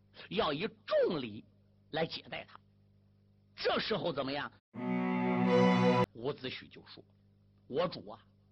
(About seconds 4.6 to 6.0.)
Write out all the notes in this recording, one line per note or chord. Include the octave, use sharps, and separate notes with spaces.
B2 F#3
B4